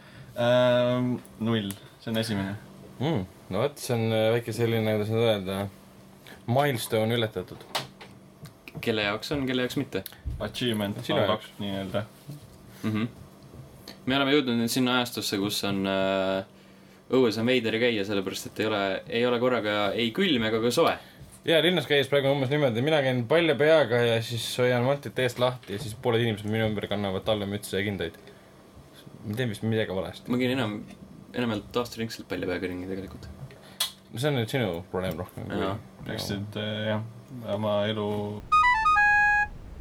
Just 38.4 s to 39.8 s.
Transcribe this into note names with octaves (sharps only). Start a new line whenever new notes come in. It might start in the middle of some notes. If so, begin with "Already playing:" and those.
D#6
B5
A5
D#6
G#5